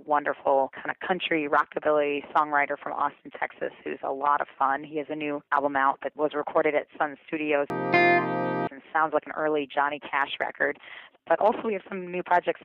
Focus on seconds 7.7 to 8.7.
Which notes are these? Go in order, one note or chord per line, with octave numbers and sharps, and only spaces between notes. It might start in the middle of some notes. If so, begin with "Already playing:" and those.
Already playing: C3 F3 A#3 D#4 G4
F4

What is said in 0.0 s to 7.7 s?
wonderful kind of country rockabilly songwriter from Austin, Texas, who's a lot of fun. He has a new album out that was recorded at Sun Studios